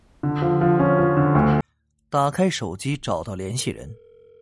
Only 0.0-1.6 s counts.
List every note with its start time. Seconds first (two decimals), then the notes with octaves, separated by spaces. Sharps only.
0.23 D3
0.42 F3
0.61 F3
0.79 C#4
0.98 F3
1.17 D3
1.35 D2